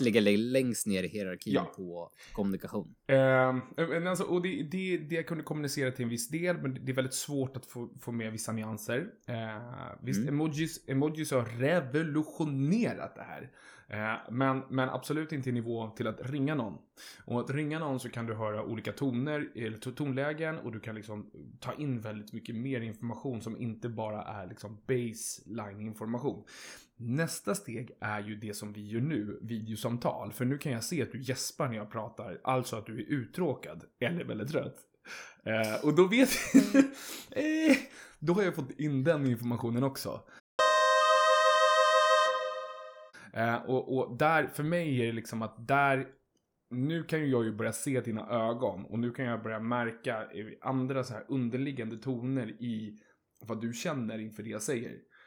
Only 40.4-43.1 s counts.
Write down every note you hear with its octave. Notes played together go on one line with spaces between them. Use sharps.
C5 D#5